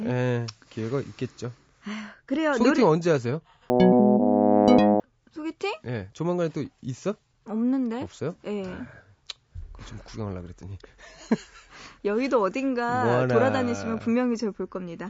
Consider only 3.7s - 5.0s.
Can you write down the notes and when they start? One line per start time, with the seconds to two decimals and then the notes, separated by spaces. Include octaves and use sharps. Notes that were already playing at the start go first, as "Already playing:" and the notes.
Already playing: B2
3.80 F#3
3.92 B3
3.99 G#3
4.19 G#2 B3
4.68 B3
4.78 G#3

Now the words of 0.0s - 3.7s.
예, 기회가 있겠죠. 그래요. 소개팅 노래 언제 하세요?